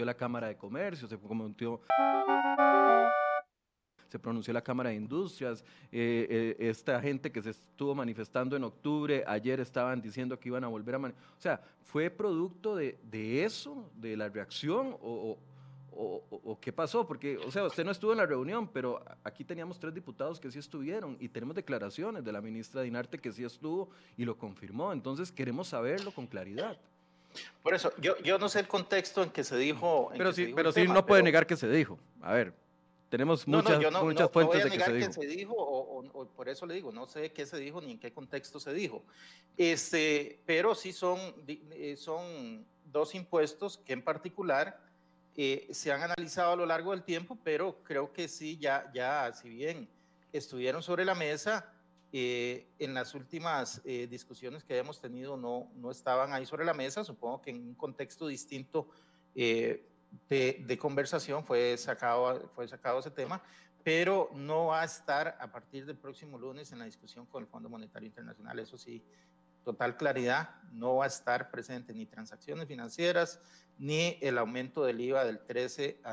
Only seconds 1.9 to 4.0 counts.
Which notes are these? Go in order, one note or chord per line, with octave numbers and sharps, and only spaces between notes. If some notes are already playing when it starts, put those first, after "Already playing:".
Already playing: E5 G5
C#4
G4
C#4 F#5 A#5
C#4
C#4 D5 F#5
G4
A#3